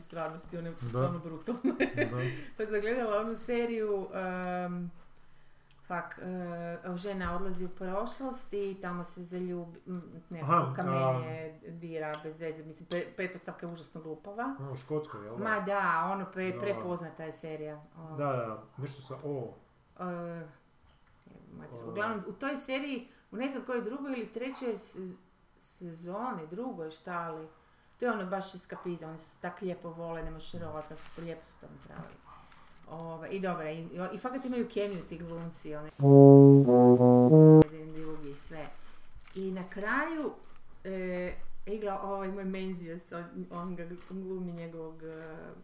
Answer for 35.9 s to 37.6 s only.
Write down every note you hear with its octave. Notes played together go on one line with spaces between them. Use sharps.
C#3
B2
B2
D#3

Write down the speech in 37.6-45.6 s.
jedan drugi i sve. I na kraju, e, igla, ovaj moj Menzies, on, on, ga, glumi njegovog e,